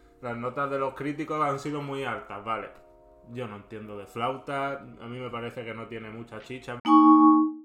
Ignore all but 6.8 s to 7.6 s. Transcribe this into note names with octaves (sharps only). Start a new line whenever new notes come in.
A#3 D#4 G#5 C#6